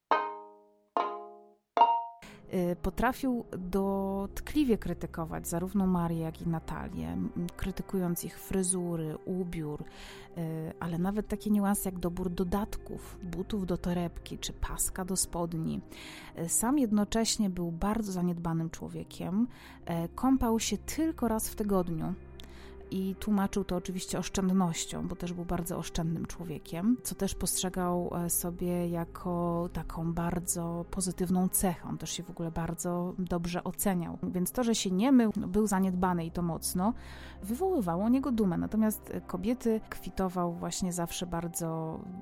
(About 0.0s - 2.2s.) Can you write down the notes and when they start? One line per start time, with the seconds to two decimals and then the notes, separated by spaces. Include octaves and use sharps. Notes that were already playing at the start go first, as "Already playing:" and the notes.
0.11 G#3 D#4
0.97 G#3 F4
1.77 F5 A#5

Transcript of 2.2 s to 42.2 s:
potrafił dotkliwie krytykować zarówno Marię, jak i Natalię, krytykując ich fryzury, ubiór, y, ale nawet takie niuanse jak dobór dodatków, butów do torebki czy paska do spodni. Y, sam jednocześnie był bardzo zaniedbanym człowiekiem, kąpał się tylko raz w tygodniu i tłumaczył to oczywiście oszczędnością, bo też był bardzo oszczędnym człowiekiem, co też postrzegał e, sobie jako taką bardzo pozytywną cechę. On też się w ogóle bardzo dobrze oceniał. Więc to, że się nie mył, no, był zaniedbany i to mocno, wywoływało u niego dumę. Natomiast kobiety kwitował właśnie zawsze bardzo